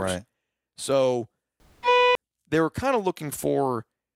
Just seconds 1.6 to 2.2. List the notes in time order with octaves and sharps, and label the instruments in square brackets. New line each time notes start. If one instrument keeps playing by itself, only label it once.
[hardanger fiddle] B4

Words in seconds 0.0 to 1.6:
Right. So